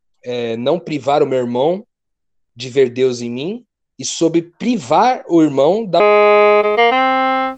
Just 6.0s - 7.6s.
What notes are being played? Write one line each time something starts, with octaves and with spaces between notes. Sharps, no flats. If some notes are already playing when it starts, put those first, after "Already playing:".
Already playing: G#3
G#3
A#3
C4